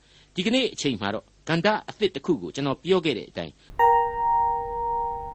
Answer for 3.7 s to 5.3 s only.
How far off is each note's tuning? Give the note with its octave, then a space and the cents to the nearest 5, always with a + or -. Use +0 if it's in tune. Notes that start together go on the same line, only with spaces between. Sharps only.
A#4 +25 G5 +0 A#5 +0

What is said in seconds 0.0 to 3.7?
ဒီကနေ့အချိန်မှာတော့ကန္တာအသစ်တစ်ခုကိုကျွန်တော်ပြောခဲ့တဲ့အတိုင်း